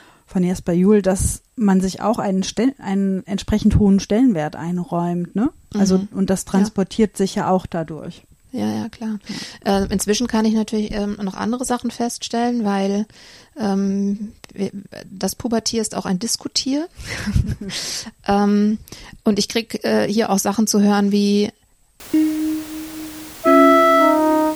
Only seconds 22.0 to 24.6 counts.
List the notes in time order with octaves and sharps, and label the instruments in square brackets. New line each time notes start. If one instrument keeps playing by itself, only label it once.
[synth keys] D#4
[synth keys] C#4 F4 [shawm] E5
[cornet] D#4